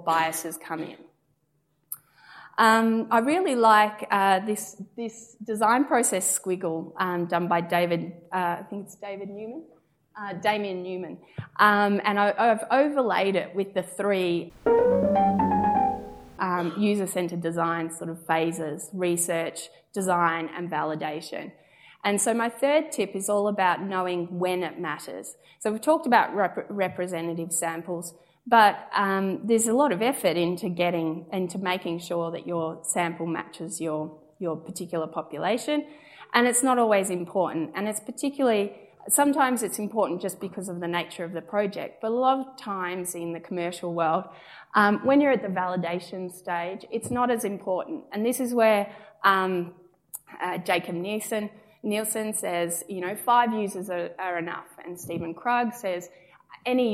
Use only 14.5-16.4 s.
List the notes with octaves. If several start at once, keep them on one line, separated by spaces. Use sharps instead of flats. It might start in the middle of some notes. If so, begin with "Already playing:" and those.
B3 A#4
B4
G2
C#5
G#3 D5
G5
G2
F#2 A5
G#5
G#3
G#5
B3 G5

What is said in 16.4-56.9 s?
um, user centered design sort of phases research, design, and validation. And so my third tip is all about knowing when it matters. So we've talked about rep- representative samples. But um, there's a lot of effort into getting into making sure that your sample matches your your particular population. And it's not always important. And it's particularly, sometimes it's important just because of the nature of the project. But a lot of times in the commercial world, um, when you're at the validation stage, it's not as important. And this is where um, uh, Jakob Nielsen, Nielsen says, you know, five users are, are enough. And Stephen Krug says, any